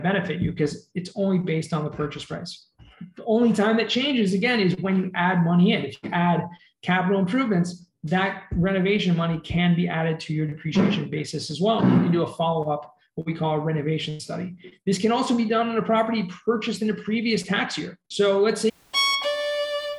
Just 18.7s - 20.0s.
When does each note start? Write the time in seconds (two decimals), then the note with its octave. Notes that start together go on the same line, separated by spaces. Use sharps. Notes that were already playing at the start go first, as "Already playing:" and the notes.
18.94 C#6
19.24 D5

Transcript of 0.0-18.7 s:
to benefit you because it's only based on the purchase price. The only time that changes again is when you add money in. If you add capital improvements, that renovation money can be added to your depreciation basis as well. You can do a follow up, what we call a renovation study. This can also be done on a property purchased in a previous tax year. So let's say